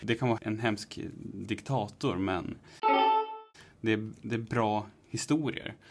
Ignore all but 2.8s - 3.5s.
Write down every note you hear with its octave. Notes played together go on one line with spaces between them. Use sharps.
A4
C#4
G4
A4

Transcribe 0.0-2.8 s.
Det kan vara en hemsk diktator men